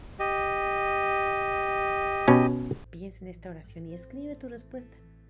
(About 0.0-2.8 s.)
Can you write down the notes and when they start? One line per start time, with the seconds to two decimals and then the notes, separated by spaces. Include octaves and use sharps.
0.19 G4 D#5
2.28 B2 C#4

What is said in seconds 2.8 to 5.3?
Piensa en esta oración y escribe tu respuesta.